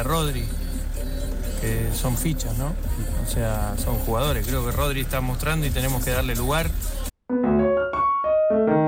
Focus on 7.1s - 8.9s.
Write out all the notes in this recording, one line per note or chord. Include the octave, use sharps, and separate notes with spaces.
B3
D2
C#5
F6
C#6
D#5
A3
D#3